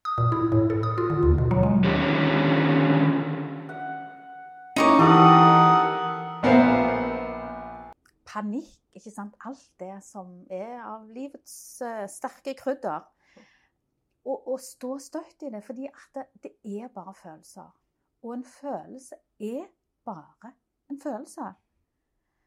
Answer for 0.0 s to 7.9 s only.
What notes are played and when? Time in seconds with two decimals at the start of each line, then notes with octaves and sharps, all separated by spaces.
0.05 D#6
0.18 A#2
0.32 E4
0.52 A2
0.70 A4
0.83 D#6
0.98 F4
1.10 D3
1.23 D#2
1.38 B2
1.51 F#3
1.63 G#3
1.84 D3 D#3 C#4 F4 G4 A4
3.69 F#5
4.76 C#4 D#4 E4 A#4 C#6 D6
4.99 E3 G4 A4 A#4 F#5 A#5 D#6
6.43 A#1 B3 A#4 C5 E5 F5